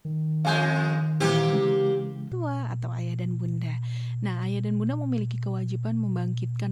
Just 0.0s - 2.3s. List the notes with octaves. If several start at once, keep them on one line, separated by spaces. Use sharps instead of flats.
D#3
F2 G#3 F5 G#5 G6
A#2 E3 G3 A#3 C4 G4
C#3 E3 G#3